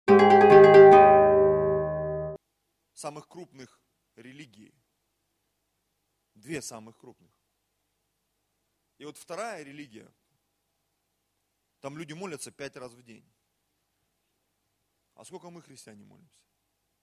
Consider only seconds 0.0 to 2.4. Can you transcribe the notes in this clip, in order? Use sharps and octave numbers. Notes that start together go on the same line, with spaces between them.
G#2 G4
G#4
G4
G#4
D#3 G4
G#4
G4
D#2 D#4